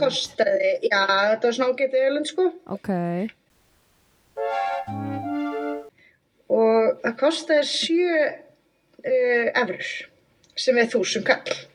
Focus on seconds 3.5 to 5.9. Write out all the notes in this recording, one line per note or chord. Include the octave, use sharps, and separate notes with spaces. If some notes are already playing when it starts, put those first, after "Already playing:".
A4 C#5 F5 A5
G5
G#2 C#4 G5
D4 F5
A4